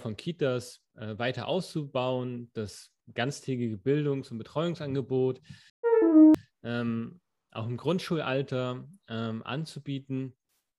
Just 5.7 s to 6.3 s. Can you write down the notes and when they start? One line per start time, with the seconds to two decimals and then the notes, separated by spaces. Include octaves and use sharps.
5.83 A#4
5.92 A4
6.02 E4
6.11 D#4